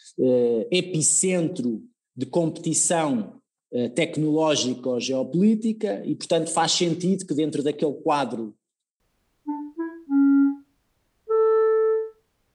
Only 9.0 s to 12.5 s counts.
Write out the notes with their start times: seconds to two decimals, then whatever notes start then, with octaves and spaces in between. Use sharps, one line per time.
9.48 D4
9.78 E4
10.09 C#4
11.30 A4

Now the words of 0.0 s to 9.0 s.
uh, epicentro de competição uh, tecnológica ou geopolítica, e portanto faz sentido que dentro daquele quadro